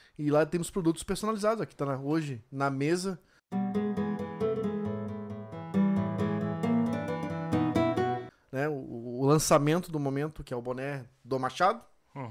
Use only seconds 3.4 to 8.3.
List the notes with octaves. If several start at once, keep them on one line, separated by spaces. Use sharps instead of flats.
B2 G3
B2 G#3
E3 G#3
E3 G#3
C3 A3
A3
E3 G#3
A2
A2
A2
E3
E3 G3
A2
E3 G#3
E3
A2 A#3
E3
D4
E3
D4
E3
B2 D#4
B2 E4
B2 F#4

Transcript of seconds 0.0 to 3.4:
E lá temos produtos personalizados. Aqui tá na- hoje na mesa,